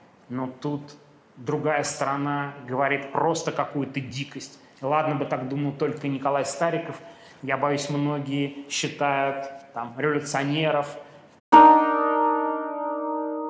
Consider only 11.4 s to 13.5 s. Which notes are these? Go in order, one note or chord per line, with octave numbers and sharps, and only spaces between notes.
D4 D#4 A#4 D#5